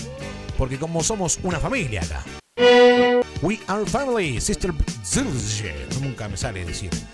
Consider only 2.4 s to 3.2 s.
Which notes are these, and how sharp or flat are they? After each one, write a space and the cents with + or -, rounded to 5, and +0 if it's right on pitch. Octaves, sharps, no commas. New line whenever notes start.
B3 +0 B4 -20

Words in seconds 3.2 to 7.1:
We are family, sister. Nunca me sale decir.